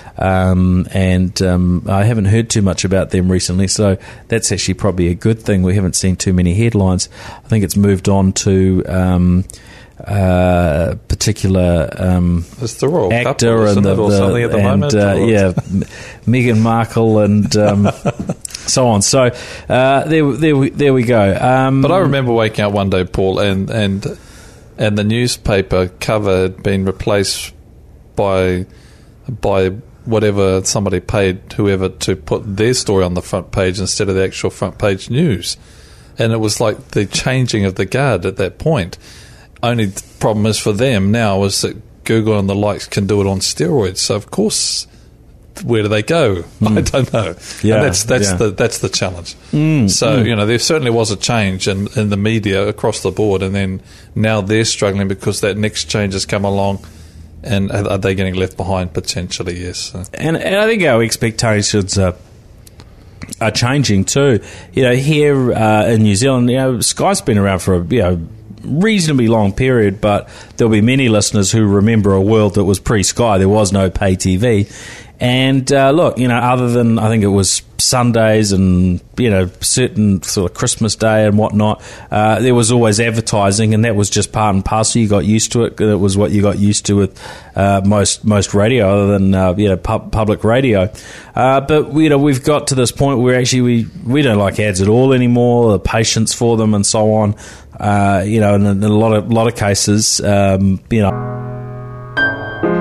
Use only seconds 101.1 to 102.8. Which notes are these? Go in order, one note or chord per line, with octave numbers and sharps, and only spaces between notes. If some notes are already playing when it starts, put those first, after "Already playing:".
Already playing: B2 G#3
G6
F3 G#3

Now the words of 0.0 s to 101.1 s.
Um, and um, I haven't heard too much about them recently, so that's actually probably a good thing. We haven't seen too many headlines. I think it's moved on to. Um, uh, particular um, it's the royal actor and the, the, and uh, yeah, Meghan Markle and um, so on. So uh, there, there, we, there we go. Um, but I remember waking up one day, Paul, and and and the newspaper cover had been replaced by by whatever somebody paid whoever to put their story on the front page instead of the actual front page news. And it was like the changing of the guard at that point only problem is for them now is that Google and the likes can do it on steroids. So of course where do they go? I hmm. don't know. Yeah, and that's that's yeah. the that's the challenge. Hmm, so hmm. you know, there certainly was a change in, in the media across the board, and then now they're struggling because that next change has come along. And are they getting left behind potentially? Yes. So- and, and I think our expectations are are changing too. You know, here uh, in New Zealand, you know, Sky's been around for a you know reasonably long period, but there'll be many listeners who remember a world that was pre-Sky. There was no pay TV, and uh, look, you know, other than I think it was Sundays and you know certain sort of Christmas Day and whatnot, uh, there was always advertising, and that was just part and parcel. You got used to it. It was what you got used to with uh, most most radio, other than uh, you know pub- public radio. Uh, but you know we've got to this point where actually we we don't like ads at all anymore. The patience for them and so on. Uh, you know, in a, in a lot of lot of cases, um, you know,